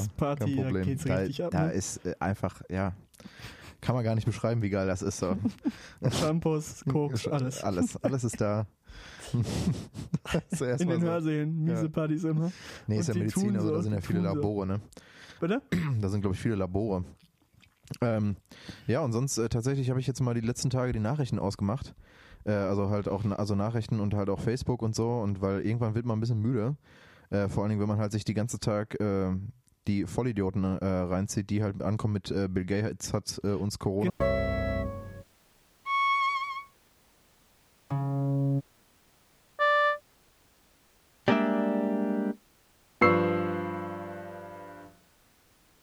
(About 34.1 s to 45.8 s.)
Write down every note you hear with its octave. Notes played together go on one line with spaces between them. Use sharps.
F1 C2 G2 C#5 E5
C#6
C#3
D5
G3 G#3 A#3 C#4 D4 E5
G2 F3 B4 C#6 E6 C7